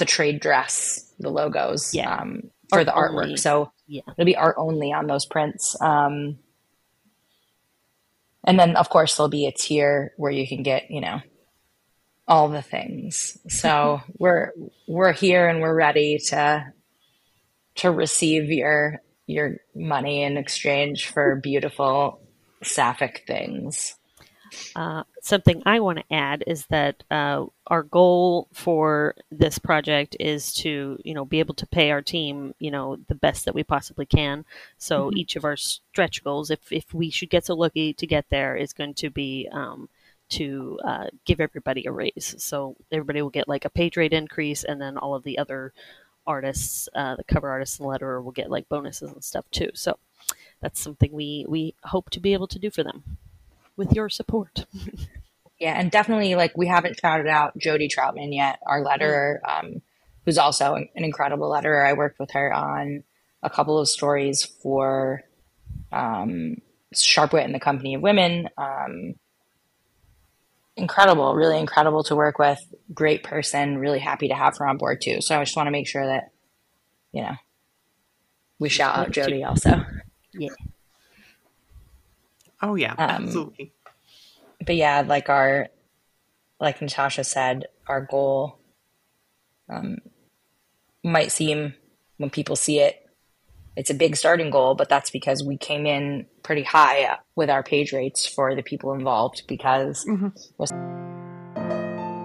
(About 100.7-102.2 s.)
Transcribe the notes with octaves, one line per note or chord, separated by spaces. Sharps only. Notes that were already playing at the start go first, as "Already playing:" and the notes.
Already playing: C3 F3 F5
A2 F3 D#5
D#5
A5